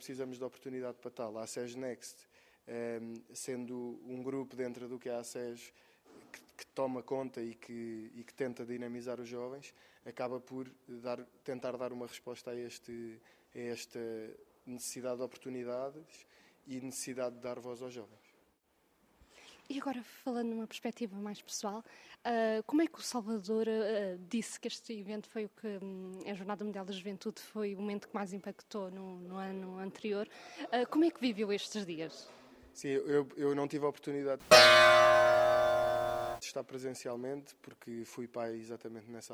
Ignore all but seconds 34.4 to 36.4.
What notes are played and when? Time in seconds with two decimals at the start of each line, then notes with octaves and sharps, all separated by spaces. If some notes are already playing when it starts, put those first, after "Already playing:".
34.51 A#2 B3 D#5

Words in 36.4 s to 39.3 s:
de estar presencialmente, porque fui pai exatamente nessa